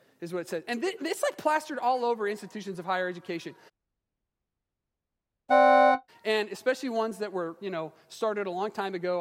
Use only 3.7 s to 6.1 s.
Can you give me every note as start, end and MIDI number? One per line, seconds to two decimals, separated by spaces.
5.50 5.94 60
5.50 5.89 74
5.50 5.94 78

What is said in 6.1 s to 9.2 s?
and especially ones that were, you know, started a long time ago.